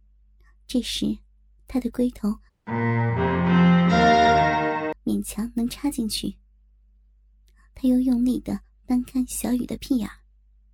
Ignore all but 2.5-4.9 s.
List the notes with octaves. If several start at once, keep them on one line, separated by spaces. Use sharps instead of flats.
A#2
F2 C3
F3 C4
D#2 A#4 F5 A#6
D#3